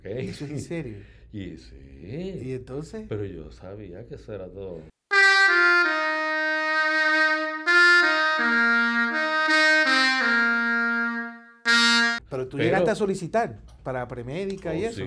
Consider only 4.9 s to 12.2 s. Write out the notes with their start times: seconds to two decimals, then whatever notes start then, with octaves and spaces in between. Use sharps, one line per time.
5.12 G4
5.48 F4
5.85 D#4
7.67 F4
8.03 D#4
8.39 A#3
9.12 D#4
9.48 D#4
9.86 C4
10.21 A#3
11.67 A#3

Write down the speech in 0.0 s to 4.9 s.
¿Eso es en serio? y sí. ¿Y entonces? Pero yo sabía que eso era todo.